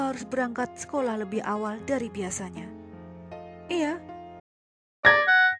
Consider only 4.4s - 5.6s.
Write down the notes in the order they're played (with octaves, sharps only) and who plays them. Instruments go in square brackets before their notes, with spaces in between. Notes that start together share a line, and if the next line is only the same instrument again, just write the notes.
[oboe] D5 [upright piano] G#6 A#6
[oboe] F#5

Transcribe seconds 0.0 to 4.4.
harus berangkat sekolah lebih awal dari biasanya. Iya,